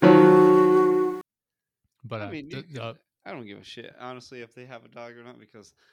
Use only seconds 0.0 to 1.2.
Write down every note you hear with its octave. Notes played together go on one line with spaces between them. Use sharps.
D#3 F3 F#3 F#4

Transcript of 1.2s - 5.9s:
But uh, I mean, the- you the- I don't give a shit, honestly, if they have a dog or not, because